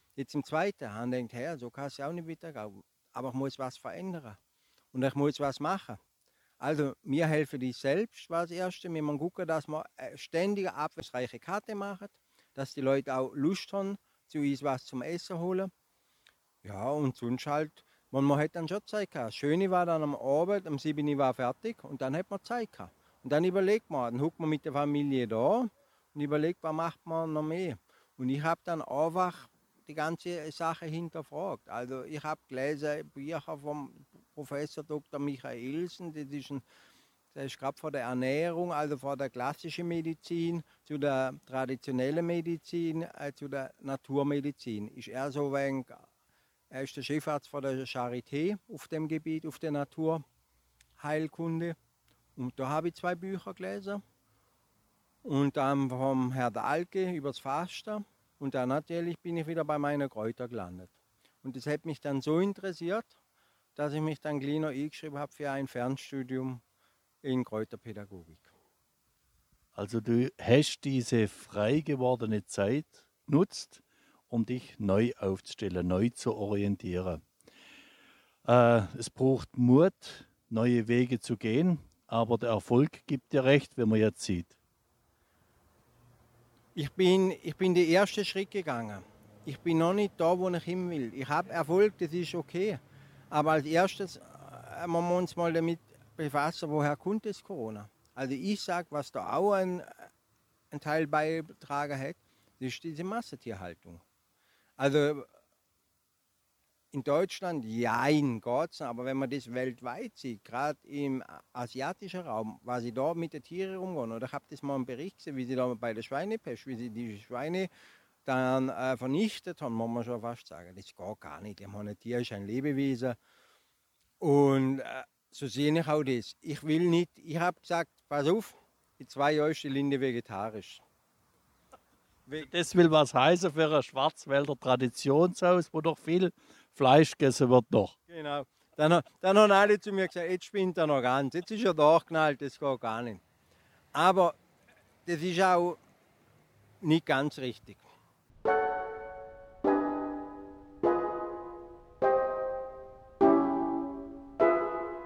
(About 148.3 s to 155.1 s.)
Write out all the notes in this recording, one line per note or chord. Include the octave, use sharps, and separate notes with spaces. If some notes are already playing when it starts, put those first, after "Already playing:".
A4 C#5 F#5
D4 G4 B4 D#5 G#5
F4 G#4 B4 D#5 G#5
G4 C5 D#5 G5
C#4 E4 G4
F4 G#4 B4 E5